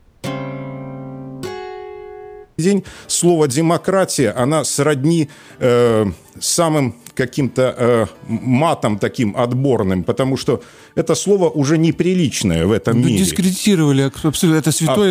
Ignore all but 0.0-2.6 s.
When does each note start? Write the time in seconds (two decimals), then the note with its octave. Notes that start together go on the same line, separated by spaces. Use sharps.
0.24 C#3 G3 A3 C4
1.43 F#4 G#4 F#5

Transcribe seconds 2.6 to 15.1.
день слово «демократия», она сродни э, самым каким-то э, матом таким отборным, потому что это слово уже неприличное в этом ну, мире. Дискредитировали абсолютно. Это святое